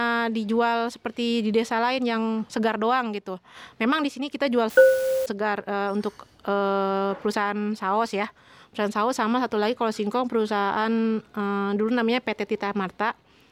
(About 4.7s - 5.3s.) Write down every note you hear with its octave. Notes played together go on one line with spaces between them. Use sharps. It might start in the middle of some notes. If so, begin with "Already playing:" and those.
C5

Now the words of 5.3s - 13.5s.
segar uh, untuk uh, perusahaan saus ya perusahaan saus sama satu lagi kalau singkong perusahaan uh, dulu namanya PT Tita Marta